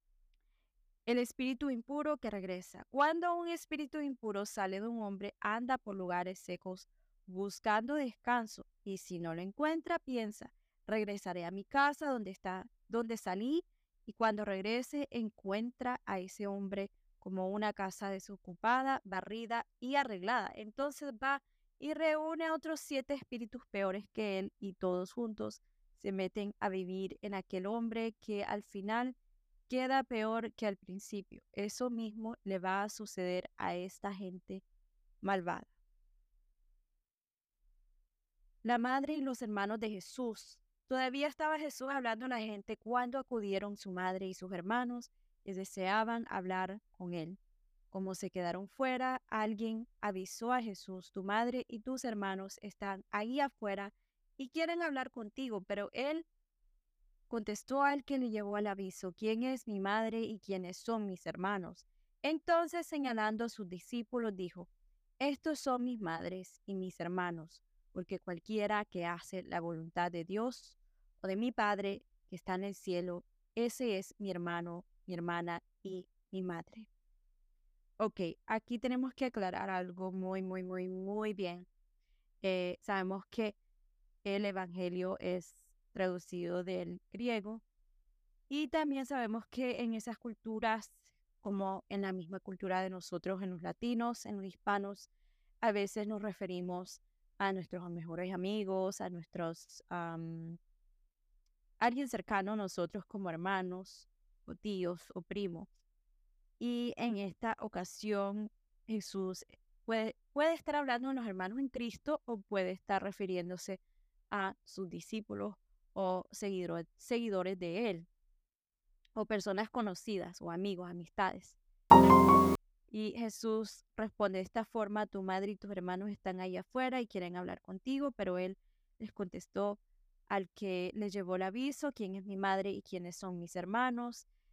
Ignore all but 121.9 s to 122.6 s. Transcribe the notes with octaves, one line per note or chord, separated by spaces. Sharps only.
F2 C3 G3 A#5
C6
C#6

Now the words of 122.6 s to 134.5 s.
Y Jesús responde de esta forma, tu madre y tus hermanos están ahí afuera y quieren hablar contigo, pero él les contestó al que le llevó el aviso, quién es mi madre y quiénes son mis hermanos.